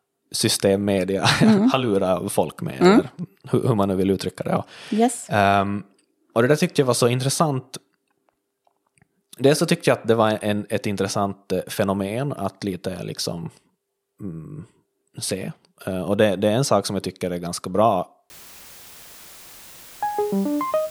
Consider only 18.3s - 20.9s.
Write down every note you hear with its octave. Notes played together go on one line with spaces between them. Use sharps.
G#5
G#4
G3
D4
C6
D#5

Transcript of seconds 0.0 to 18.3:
systemmedia mm. har lurat folk med, mm. eller hur, hur, man nu vill uttrycka det. Yes. Um, och det där tyckte jag var så intressant. Dels så tyckte jag att det var en, ett intressant eh, fenomen att lite liksom mm, se. Uh, och det, det, är en sak som jag tycker är ganska bra